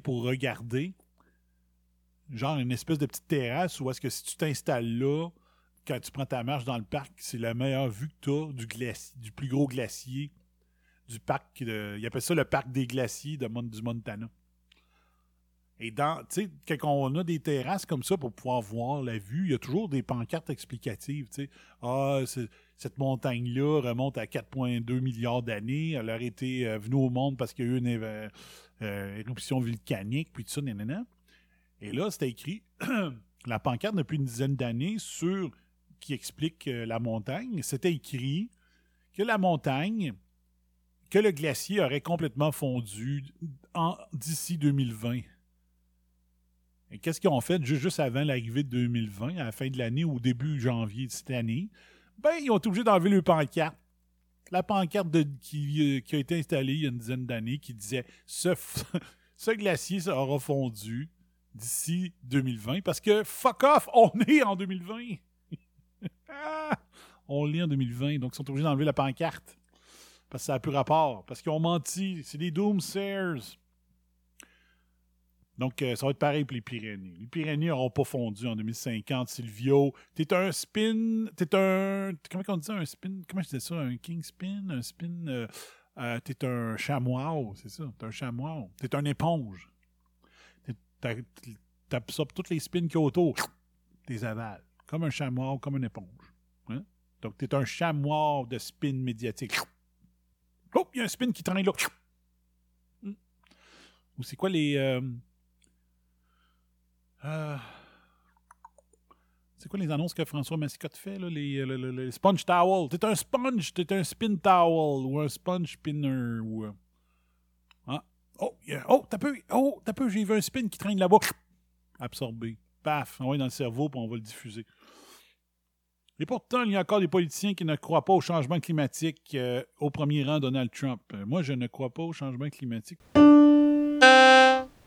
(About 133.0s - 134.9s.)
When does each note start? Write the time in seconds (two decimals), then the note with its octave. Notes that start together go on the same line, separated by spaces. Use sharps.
133.15 D4
134.02 C4